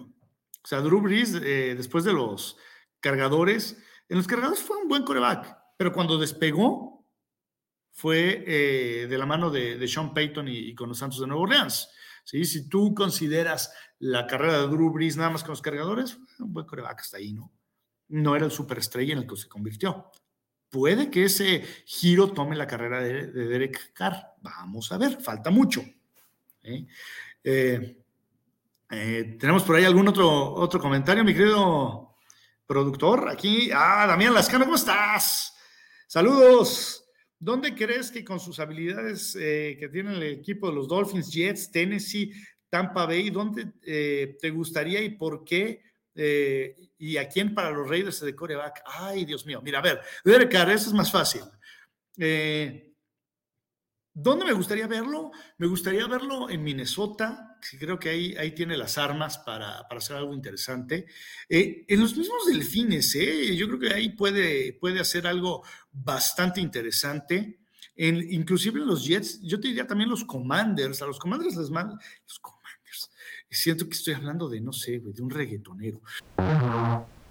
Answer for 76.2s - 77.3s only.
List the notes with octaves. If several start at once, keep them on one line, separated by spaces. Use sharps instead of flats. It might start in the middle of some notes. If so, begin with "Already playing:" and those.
F#2
D#3
B2
A#2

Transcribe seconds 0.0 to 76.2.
O sea, Drew Brees, eh, después de los cargadores, en los cargadores fue un buen coreback, pero cuando despegó fue eh, de la mano de, Sean Payton y, con los Santos de Nueva Orleans. ¿sí? Si tú consideras la carrera de Drew Brees nada más con los cargadores, un buen coreback hasta ahí, ¿no? No era el superestrella en el que se convirtió. Puede que ese giro tome la carrera de, de Derek Carr. Vamos a ver, falta mucho. ¿eh? Eh, eh, ¿Tenemos por ahí algún otro, otro comentario, mi querido productor? Aquí, ah, Damián Lascano, ¿cómo estás? Saludos. ¿Dónde crees que con sus habilidades que tiene el equipo de los Dolphins, Jets, Tennessee, Tampa Bay, dónde te gustaría y por qué? ¿Y a quién para los Raiders de coreback? Ay, Dios mío. Mira, a ver, Derek eso es más fácil. Eh, ¿Dónde me gustaría verlo? Me gustaría verlo en Minnesota, que creo que ahí, ahí tiene las armas para, hacer algo interesante. Eh, en los mismos delfines, ¿eh? yo creo que ahí puede, puede hacer algo bastante interesante. En, inclusive en los Jets, yo te diría también los Commanders, a los Commanders les mandan, los Commanders, siento que estoy hablando de, no sé, de un reggaetonero.